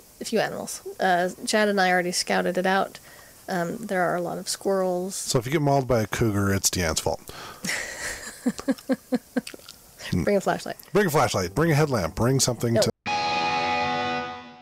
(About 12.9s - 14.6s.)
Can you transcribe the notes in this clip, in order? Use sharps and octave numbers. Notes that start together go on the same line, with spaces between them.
B3 G#5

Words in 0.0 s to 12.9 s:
a few animals. Uh, Chad and I already scouted it out. Um, there are a lot of squirrels. so if you get mauled by a cougar, it's Deanne's fault. Bring a flashlight. Bring a flashlight, bring a headlamp, bring something No, to.